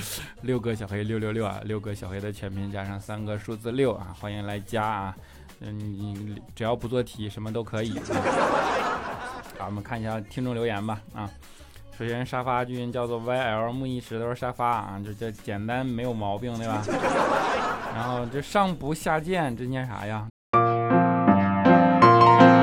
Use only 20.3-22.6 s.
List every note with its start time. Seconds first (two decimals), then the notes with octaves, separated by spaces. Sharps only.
20.53 A#2 D6
20.90 F3 C4
21.27 G2
21.65 F3 C4
22.02 A#2 C6
22.21 C6
22.26 A#5
22.38 F3 C4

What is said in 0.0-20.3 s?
六个小黑六六六啊，六个小黑的全拼加上三个数字六啊，欢迎来加啊。嗯，你只要不做题，什么都可以。啊好，我们看一下听众留言吧。啊，首先沙发君叫做 YL 木易石头沙发啊，就这简单没有毛病，对吧？然后这上不下贱，这念啥呀？